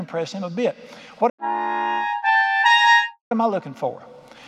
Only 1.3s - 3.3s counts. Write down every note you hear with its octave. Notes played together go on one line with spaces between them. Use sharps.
A3 D4 F4 G#5 A#5
G5 A5
G#5 A#5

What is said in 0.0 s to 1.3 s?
impress him a bit. What